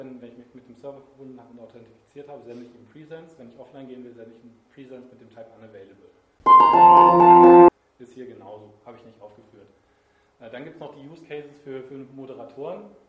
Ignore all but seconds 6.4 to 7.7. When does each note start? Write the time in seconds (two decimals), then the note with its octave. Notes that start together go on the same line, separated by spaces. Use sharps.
6.46 C6
6.60 A#5
6.73 F3 A5
6.91 F4
6.97 A#5
7.08 F3
7.20 A5
7.25 C4
7.43 F3 A5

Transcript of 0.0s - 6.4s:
Wenn, wenn ich mich mit dem Server verbunden habe und authentifiziert habe, sende ich ihm Presence. Wenn ich offline gehen will, sende ich ihm Presence mit dem Type Unavailable.